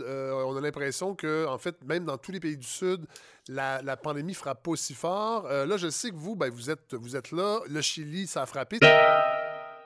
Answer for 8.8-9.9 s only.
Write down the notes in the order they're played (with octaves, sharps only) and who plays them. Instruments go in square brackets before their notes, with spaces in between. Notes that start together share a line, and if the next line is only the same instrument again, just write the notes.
[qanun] A#4 D#5 E5 G5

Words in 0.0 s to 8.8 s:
Euh, on a l'impression que, en fait, même dans tous les pays du Sud, la, la pandémie frappe pas aussi fort. Là, je sais que vous, ben, vous êtes, vous êtes là. Le Chili, ça a frappé.